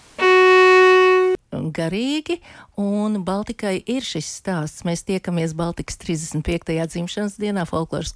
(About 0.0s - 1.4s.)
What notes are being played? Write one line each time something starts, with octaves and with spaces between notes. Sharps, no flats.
F#4